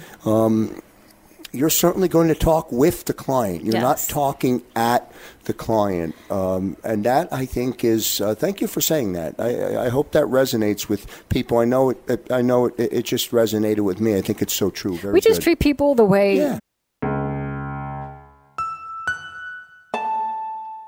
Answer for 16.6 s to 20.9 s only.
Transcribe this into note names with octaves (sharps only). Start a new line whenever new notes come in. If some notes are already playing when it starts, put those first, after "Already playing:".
C#2
E6
F#6
A5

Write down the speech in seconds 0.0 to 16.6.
Um, you're certainly going to talk with the client. You're yes. not talking at the client. Um, and that, I think, is uh, thank you for saying that. I, I, hope that resonates with people. I know it, I know it, it, just resonated with me. I think it's so true. Very we just good. treat people the way yeah.